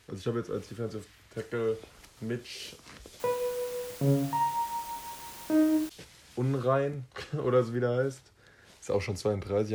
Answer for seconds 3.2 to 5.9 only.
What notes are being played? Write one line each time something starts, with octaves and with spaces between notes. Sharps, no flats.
B4
C#3
A#5
D#4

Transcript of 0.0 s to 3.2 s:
Also ich habe jetzt als Defensive Tackle Mitch